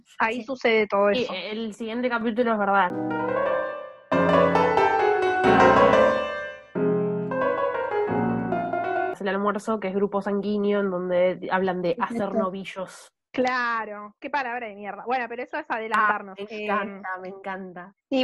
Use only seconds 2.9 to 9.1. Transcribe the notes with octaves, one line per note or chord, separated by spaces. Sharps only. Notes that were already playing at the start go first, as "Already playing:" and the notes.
Already playing: B2 G3 B3 D#4
A#4
B4
C5
C#5
C5 D5
F#2 C#3 F3 C5 D5
D5
B4 C#5
A4 B4
G4 A4
F#4 G#4
F#4
C#2 B2 F#3 A3 C4 F#4
A#4 C5
B4 C#5
C5 D5
C3 F3 G#3
C5
B4 C#5
B4 C#5
A#4 C5
G#4 A#4
C2 A#2 F3 A#3 C#4 F#4 G#4
F#4
F4
F4
F#4
F4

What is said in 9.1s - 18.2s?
es el almuerzo, que es grupo sanguíneo, en donde hablan de hacer Exacto. novillos. Claro, qué palabra de mierda. Bueno, pero eso es adelantarnos. Ah, me Eh, encanta, me encanta. Sí,